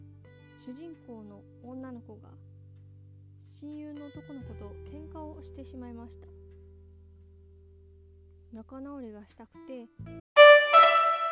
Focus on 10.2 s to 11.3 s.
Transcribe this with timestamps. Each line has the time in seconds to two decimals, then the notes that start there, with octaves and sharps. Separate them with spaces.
10.37 D5
10.74 E5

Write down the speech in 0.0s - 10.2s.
主人公の女の子が親友の男の子と喧嘩をしてしまいました。仲直りがしたくて